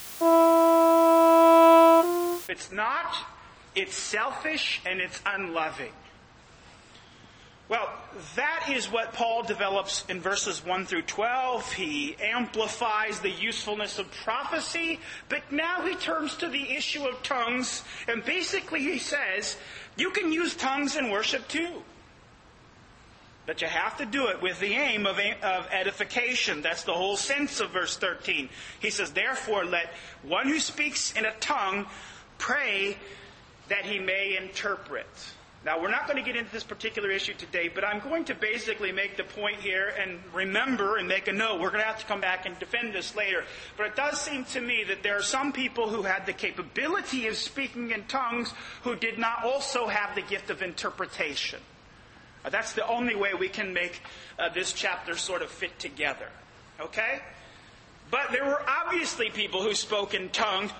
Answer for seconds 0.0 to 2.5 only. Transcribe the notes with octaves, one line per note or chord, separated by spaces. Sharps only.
E4
F4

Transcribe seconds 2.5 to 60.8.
it's not, it's selfish and it's unloving. Well, that is what Paul develops in verses 1 through 12. He amplifies the usefulness of prophecy, but now he turns to the issue of tongues, and basically he says, you can use tongues in worship too. But you have to do it with the aim of, edification. That's the whole sense of verse 13. He says, therefore let one who speaks in a tongue pray that he may interpret. Now, we're not going to get into this particular issue today, but I'm going to basically make the point here and remember and make a note. We're going to have to come back and defend this later. But it does seem to me that there are some people who had the capability of speaking in tongues who did not also have the gift of interpretation. That's the only way we can make uh, this chapter sort of fit together. Okay? But there were obviously people who spoke in tongues